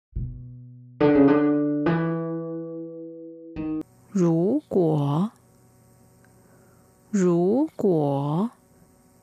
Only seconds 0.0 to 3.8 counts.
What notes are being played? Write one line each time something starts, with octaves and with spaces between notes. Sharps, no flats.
B2
D3
C#3
D3
E3
D#3